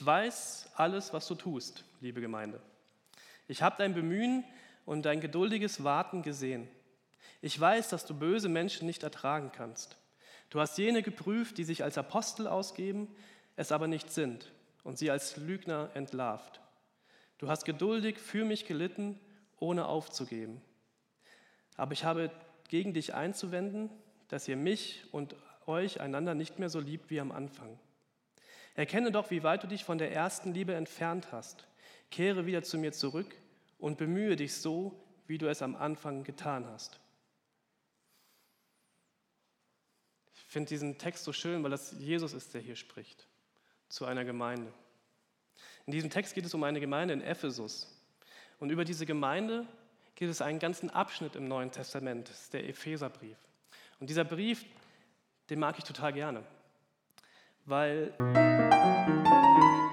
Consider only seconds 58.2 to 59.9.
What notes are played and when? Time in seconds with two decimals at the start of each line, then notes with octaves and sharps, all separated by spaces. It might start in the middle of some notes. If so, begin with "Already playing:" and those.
Already playing: B2
58.35 D#4 E5
58.59 A#3
58.71 G5
58.83 F#3
59.07 D#3
59.25 A5
59.32 C#4
59.43 A#5
59.56 D#3
59.61 B5